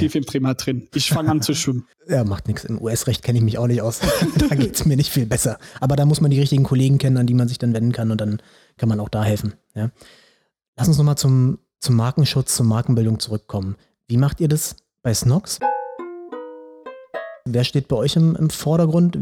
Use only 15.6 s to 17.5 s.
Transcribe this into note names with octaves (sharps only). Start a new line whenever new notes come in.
B4 C5 G#5 A5
F4
D#4 B4
C5
C#5 D#5 E5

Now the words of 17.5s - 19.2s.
Wer steht bei euch im, im Vordergrund?